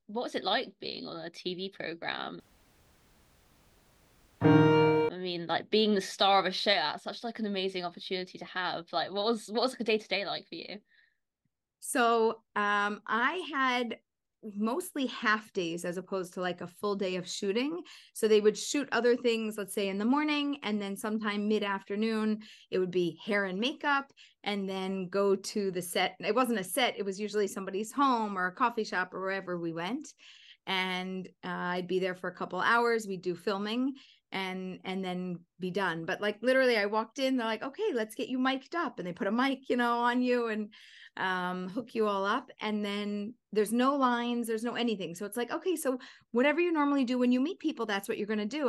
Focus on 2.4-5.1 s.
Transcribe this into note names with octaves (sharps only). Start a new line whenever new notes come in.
A#1 D#3 A#4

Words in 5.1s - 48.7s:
I mean, like being the star of a show. That's such like an amazing opportunity to have. Like, what was what was like a day to day like for you? So, um, I had mostly half days as opposed to like a full day of shooting. So they would shoot other things, let's say in the morning, and then sometime mid afternoon, it would be hair and makeup, and then go to the set. It wasn't a set, it was usually somebody's home or a coffee shop or wherever we went and uh, I'd be there for a couple hours. We'd do filming and and then be done. But like literally, I walked in. They're like, "Okay, let's get you mic'd up," and they put a mic, you know, on you and um, hook you all up. And then there's no lines, there's no anything. So it's like, okay, so whatever you normally do when you meet people, that's what you're gonna do.